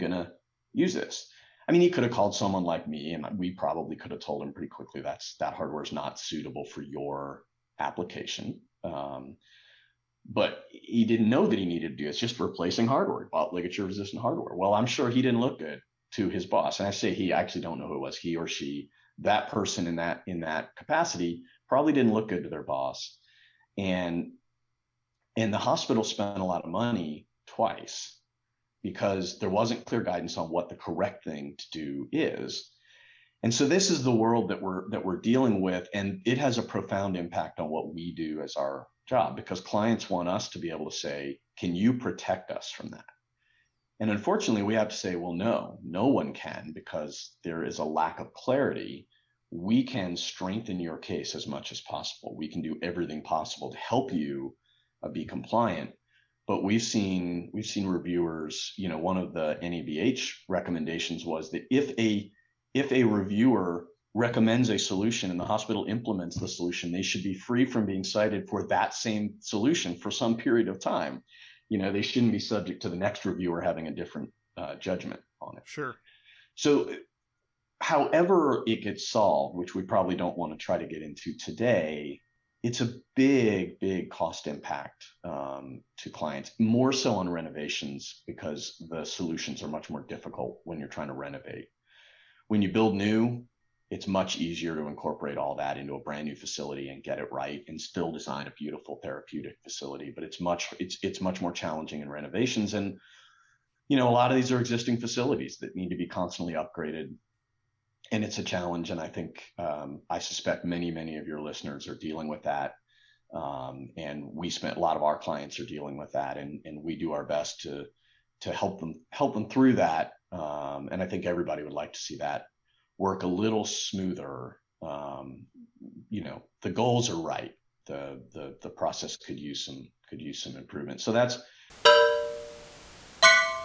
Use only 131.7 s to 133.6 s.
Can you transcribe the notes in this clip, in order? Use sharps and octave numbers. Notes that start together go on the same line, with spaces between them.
A#4 D5 B5 E6 G6
E5 C6 D6 F#6 B6 C#7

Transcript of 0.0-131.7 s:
going to use this. I mean, he could have called someone like me, and we probably could have told him pretty quickly that's that hardware is not suitable for your application. Um, but he didn't know that he needed to do it. It's just replacing hardware. Bought ligature resistant hardware. Well, I'm sure he didn't look good to his boss. And I say he, I actually don't know who it was, he or she. That person in that in that capacity probably didn't look good to their boss, and and the hospital spent a lot of money twice because there wasn't clear guidance on what the correct thing to do is. And so this is the world that we're that we're dealing with, and it has a profound impact on what we do as our job because clients want us to be able to say, "Can you protect us from that?" And unfortunately, we have to say, "Well, no, no one can because there is a lack of clarity." We can strengthen your case as much as possible. We can do everything possible to help you uh, be compliant, but we've seen we've seen reviewers you know one of the NABH recommendations was that if a if a reviewer recommends a solution and the hospital implements the solution they should be free from being cited for that same solution for some period of time. You know they shouldn't be subject to the next reviewer having a different uh, judgment on it. Sure. So however it gets solved which we probably don't want to try to get into today it's a big, big cost impact um, to clients, more so on renovations because the solutions are much more difficult when you're trying to renovate. When you build new, it's much easier to incorporate all that into a brand new facility and get it right and still design a beautiful therapeutic facility. But it's much it's it's much more challenging in renovations. And you know, a lot of these are existing facilities that need to be constantly upgraded and it's a challenge. And I think um, I suspect many, many of your listeners are dealing with that. Um, and we spent a lot of our clients are dealing with that, and and we do our best to to help them help them through that. Um, and I think everybody would like to see that work a little smoother. Um, you know, the goals are right. The the the process could use some could use some improvement. So that's